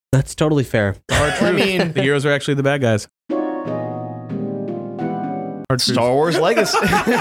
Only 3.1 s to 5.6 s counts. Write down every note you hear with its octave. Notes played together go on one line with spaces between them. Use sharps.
C4 D#4 F4 F#4 C#5 D5
A#2 E3 B3 G#4 D#5
D#3 G3 G#3 A#3 C4
F4
E3 G#3 B3 E4 G4 F#5
C#4 D4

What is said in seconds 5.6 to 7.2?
Hard truths. Star Wars Legacy.